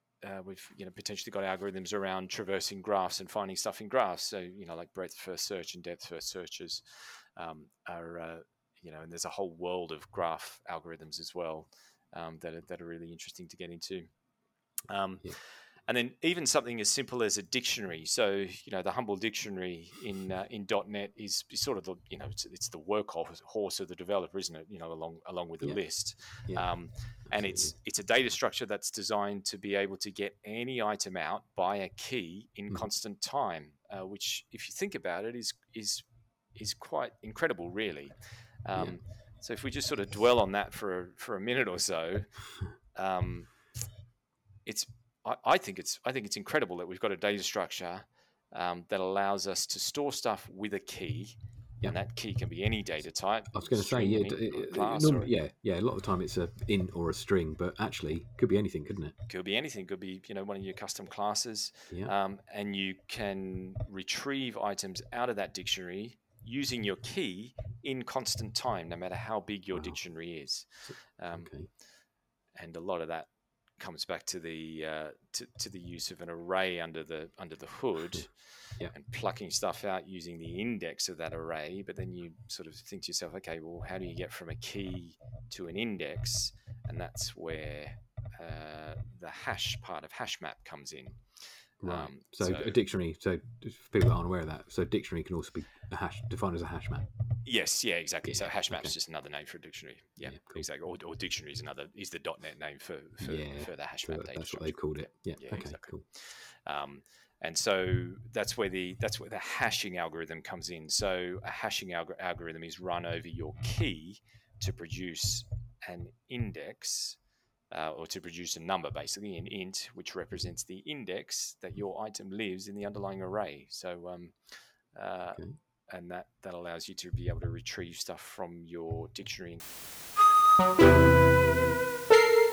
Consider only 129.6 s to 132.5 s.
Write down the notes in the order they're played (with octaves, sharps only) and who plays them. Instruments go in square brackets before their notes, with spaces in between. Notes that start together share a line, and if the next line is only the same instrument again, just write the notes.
[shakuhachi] D#6
[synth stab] F#3
[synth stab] E2 C3 E4 [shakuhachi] B4
[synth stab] A4 A#4 C7